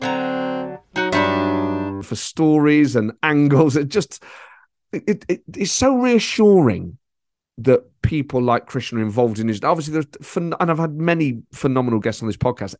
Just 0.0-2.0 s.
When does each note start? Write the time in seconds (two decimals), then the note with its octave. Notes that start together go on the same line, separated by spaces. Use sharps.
0.02 D3 F#3 C4 A#5
0.96 F#3 D#4 F#4
1.12 G2 D4 D#4 E5